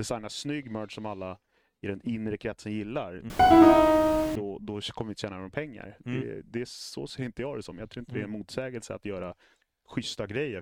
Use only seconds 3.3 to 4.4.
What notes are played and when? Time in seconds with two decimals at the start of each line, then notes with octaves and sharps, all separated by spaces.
3.39 F#5
3.51 E4
3.62 D#4